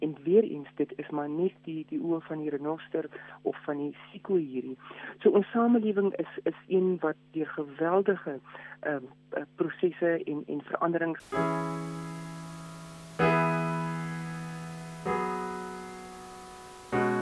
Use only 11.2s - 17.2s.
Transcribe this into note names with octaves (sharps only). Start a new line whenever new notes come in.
E3 C#4 E4 G#4
E3 B3 E4 G#4
F#3 B3 G#4
B2 G#3 C#4 F#4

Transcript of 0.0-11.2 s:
en weer eens dit is maar net die die oë van die renoster of van die siko hierdie. So ons samelewing is is een wat deur geweldige ehm um, prosesse en en veranderings